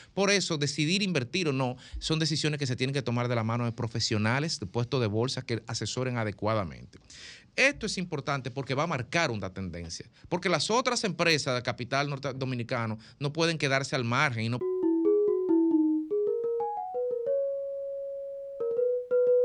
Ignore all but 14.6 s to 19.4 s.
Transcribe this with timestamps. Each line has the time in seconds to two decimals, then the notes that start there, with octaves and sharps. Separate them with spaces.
14.61 F#4
14.83 E4
15.05 G#4
15.28 F#4
15.49 E4
15.71 D#4
16.11 G#4
16.27 A#4
16.44 A#4
16.60 G#5
16.77 F#5
16.94 B4
17.11 A#4
17.27 C#5
18.60 A#4
18.71 A#4
18.77 B4
19.11 B4
19.27 B4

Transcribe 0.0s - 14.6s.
Por eso, decidir invertir o no son decisiones que se tienen que tomar de la mano de profesionales de puestos de bolsa que asesoren adecuadamente. Esto es importante porque va a marcar una tendencia. Porque las otras empresas de capital norte- dominicano no pueden quedarse al margen y no